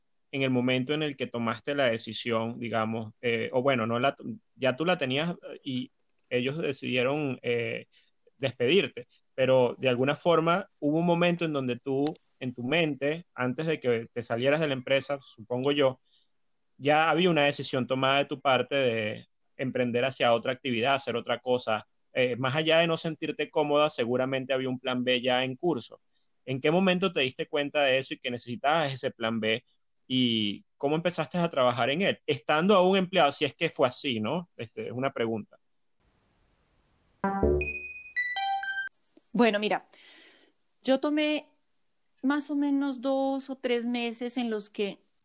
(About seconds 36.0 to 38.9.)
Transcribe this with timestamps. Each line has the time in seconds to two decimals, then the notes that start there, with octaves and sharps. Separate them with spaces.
37.24 G3
37.43 D2
37.61 D#7
38.16 B6
38.36 G5
38.63 G6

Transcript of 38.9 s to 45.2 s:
Bueno, mira, yo tomé más o menos dos o tres meses en los que